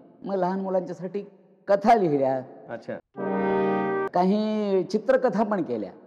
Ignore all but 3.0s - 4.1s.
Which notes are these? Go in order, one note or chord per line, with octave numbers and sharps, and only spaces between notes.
C#3 G3 A#3 D#4 G4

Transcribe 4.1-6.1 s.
काही चित्रकथा पण केल्या.